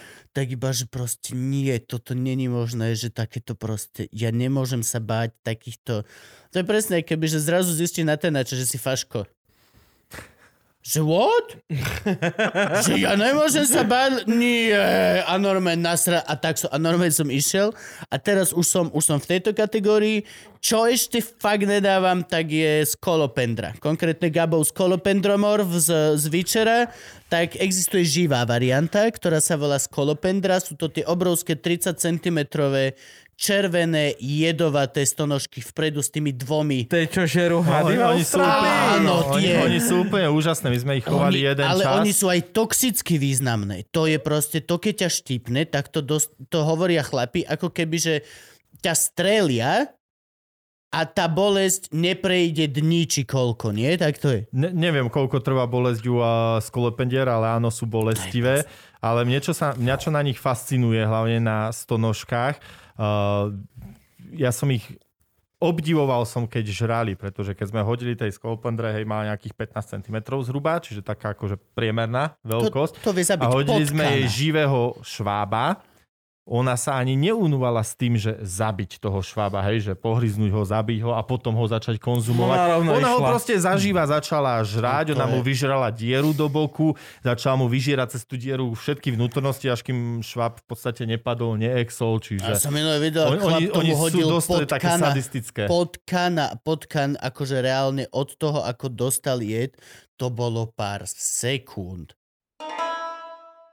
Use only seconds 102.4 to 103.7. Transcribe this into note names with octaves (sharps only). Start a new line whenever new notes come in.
D#4
F3
E4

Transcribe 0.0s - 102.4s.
tak iba, že proste nie, toto není možné, že takéto proste, ja nemôžem sa báť takýchto... To je presne, keby, že zrazu zistí na tenače, že si faško. Že what? že ja nemôžem sa báť? Nie. A normálne nasra. A tak som, a normálne som išiel. A teraz už som, už som v tejto kategórii. Čo ešte fakt nedávam, tak je skolopendra. Konkrétne Gabov skolopendromorf z, z Witchera. Tak existuje živá varianta, ktorá sa volá skolopendra. Sú to tie obrovské 30 cm červené jedovaté stonožky vpredu s tými dvomi. To je čo žerú hady Oni, v oni, sú úplne? Áno, oni, tie. oni sú úplne úžasné. My sme ich chovali Oni- jeden ale čas. oni sú aj toxicky významné. To je proste, to keď ťa štipne, tak to, dosť, to hovoria chlapi, ako keby, že ťa strelia a tá bolesť neprejde dní či koľko, nie? Tak to je. Ne, neviem, koľko trvá bolesť u uh, ale áno, sú bolestivé. Ale mňa čo, sa, mňa, čo na nich fascinuje, hlavne na stonožkách, uh, ja som ich obdivoval som, keď žrali, pretože keď sme hodili tej skolopendre, hej, mala nejakých 15 cm zhruba, čiže taká akože priemerná veľkosť. To, to vie a hodili sme potkana. jej živého švába. Ona sa ani neunúvala s tým, že zabiť toho švába, hej, že pohryznúť ho, zabiť ho a potom ho začať konzumovať. Ona rovno ona ho proste zažíva začala žrať, No ona mu vyžrala dieru do boku, začala mu vyžierať cez tú dieru všetky vnútornosti, až kým šváb v podstate nepadol, neexol, Ja čiže... som minulé Oni, chlap oni, oni sú hodil dosť také sadistické. Potkana, potkan, akože reálne od toho, ako dostal jed, to bolo pár sekúnd.